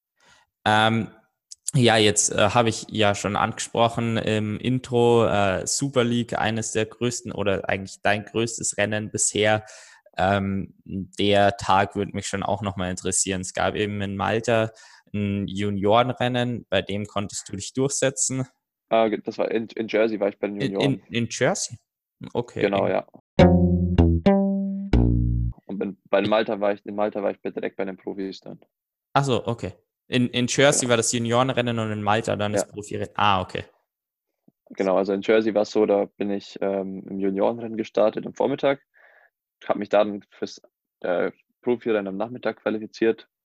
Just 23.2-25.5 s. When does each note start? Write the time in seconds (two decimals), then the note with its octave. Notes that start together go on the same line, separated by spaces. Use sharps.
23.39 F2 F3 F#3
23.98 E2
24.26 G3
24.93 A#1